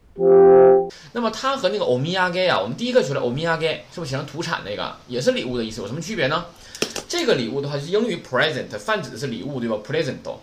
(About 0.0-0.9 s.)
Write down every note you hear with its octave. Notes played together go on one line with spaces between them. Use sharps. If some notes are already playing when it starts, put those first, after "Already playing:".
F3 C4 G4